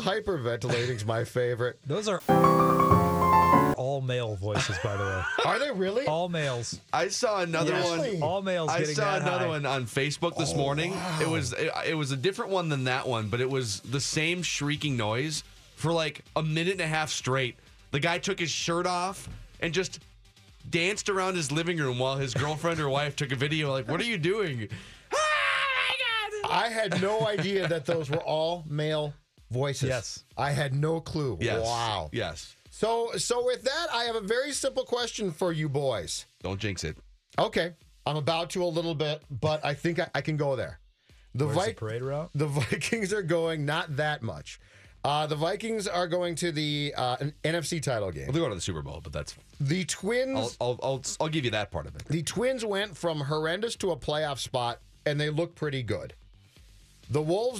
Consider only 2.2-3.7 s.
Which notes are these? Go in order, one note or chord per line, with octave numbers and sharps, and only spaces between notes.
C3 E3 G3 C4 G5
C#6
D6
D6
C#6
F2 C#3 F3 C#6
C6
A5
C6
D3 F#3 A3 C#4 B5